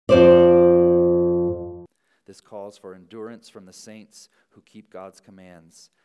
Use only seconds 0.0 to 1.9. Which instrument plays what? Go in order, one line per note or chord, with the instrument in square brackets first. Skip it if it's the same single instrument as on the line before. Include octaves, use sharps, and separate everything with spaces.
[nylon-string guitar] F2 C5 D5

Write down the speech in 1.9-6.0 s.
This calls for endurance from the saints who keep God's commands